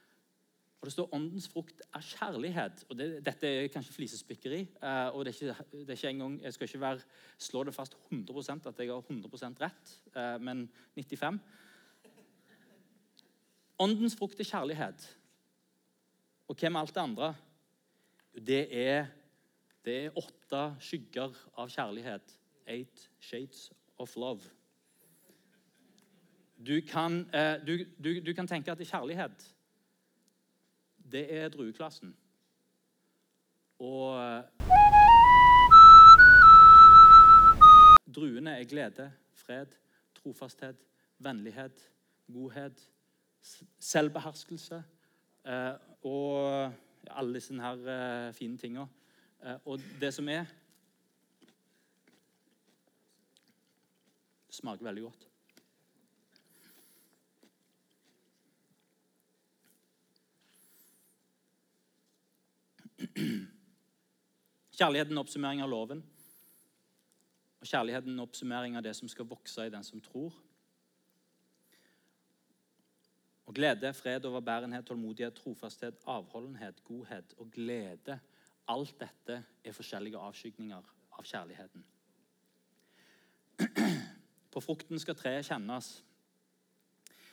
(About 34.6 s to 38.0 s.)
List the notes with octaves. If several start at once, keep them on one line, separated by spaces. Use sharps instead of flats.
F#5
G#5
G#5
A#5
B5
E6
F#6
E6
D#6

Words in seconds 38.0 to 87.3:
druene er glede, fred, trofasthet, vennlighet, godhet, selvbeherskelse eh, og alle disse her fine tinga. Og det som er smaker veldig godt. Kjærligheten er oppsummering av loven. Og kjærligheten er oppsummering av det som skal vokse i den som tror. Og glede, fred, overbærenhet, tålmodighet, trofasthet, avholdenhet, godhet og glede Alt dette er forskjellige avskygninger av kjærligheten. På frukten skal treet kjennes.